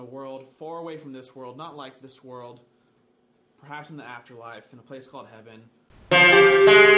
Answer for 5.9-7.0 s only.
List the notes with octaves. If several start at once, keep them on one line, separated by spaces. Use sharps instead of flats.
F3
G4
G#3